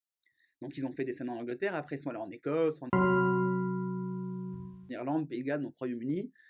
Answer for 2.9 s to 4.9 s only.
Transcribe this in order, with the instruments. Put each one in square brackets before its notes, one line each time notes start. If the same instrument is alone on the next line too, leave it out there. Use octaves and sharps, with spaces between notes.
[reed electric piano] C3 F#3 B5 C6 F6